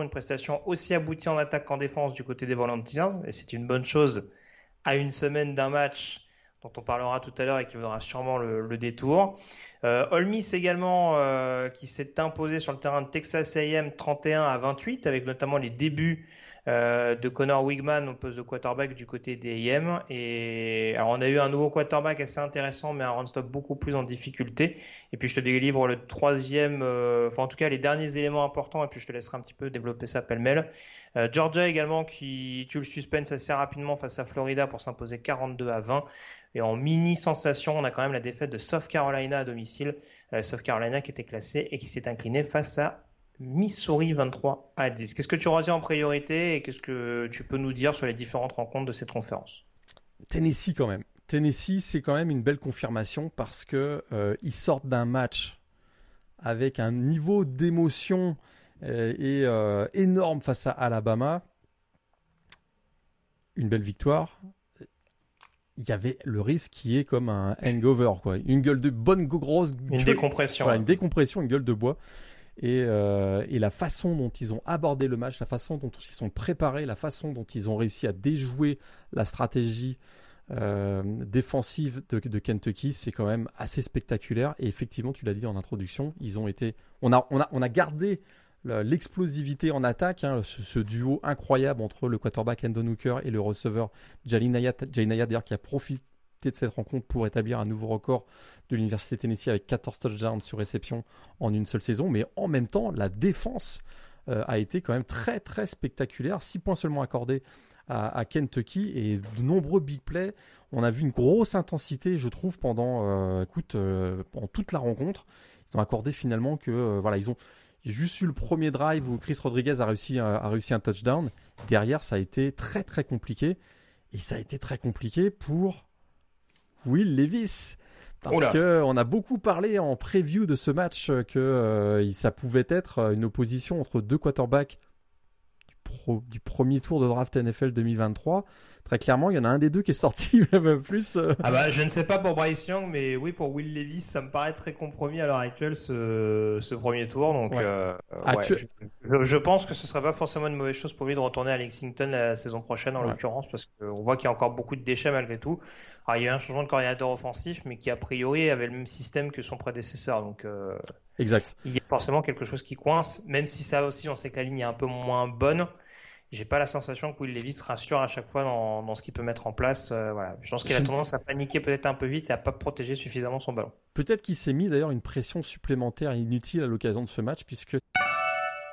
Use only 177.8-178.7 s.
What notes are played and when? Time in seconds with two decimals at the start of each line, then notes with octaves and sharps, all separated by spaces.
177.96 F#5
178.01 D5
178.06 E5